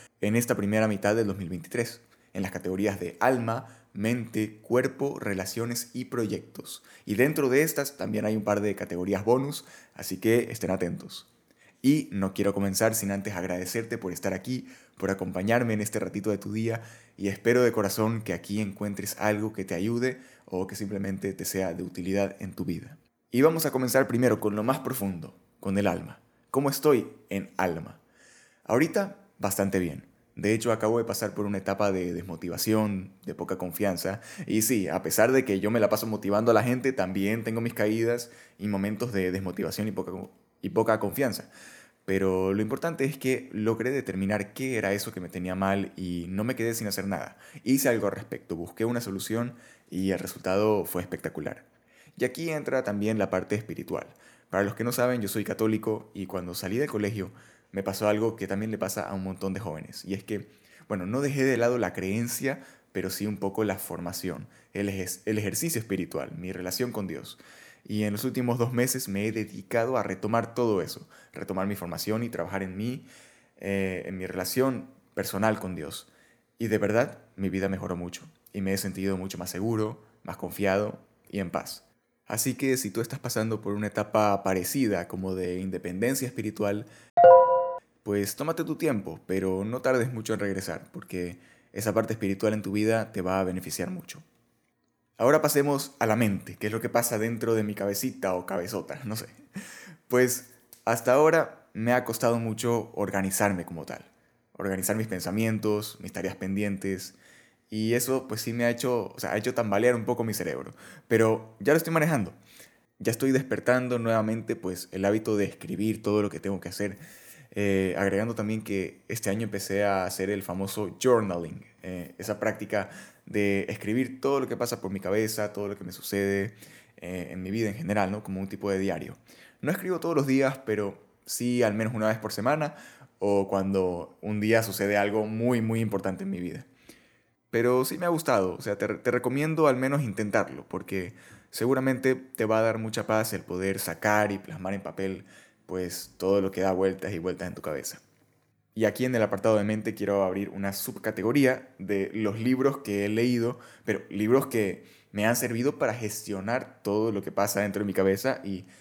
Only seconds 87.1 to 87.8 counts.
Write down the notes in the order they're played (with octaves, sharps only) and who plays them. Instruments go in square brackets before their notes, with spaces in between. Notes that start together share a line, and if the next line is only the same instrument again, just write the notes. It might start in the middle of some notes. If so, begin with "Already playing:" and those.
[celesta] F5
C5
B5